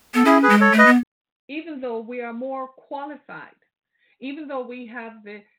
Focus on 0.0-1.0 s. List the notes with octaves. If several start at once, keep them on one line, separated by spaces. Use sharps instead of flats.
B3 A4
C#4 E4 G#4
G#4 B4
G#3
A4 C#5
A3
B4 D#5
B3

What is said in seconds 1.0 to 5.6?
even though we are more qualified, even though we have the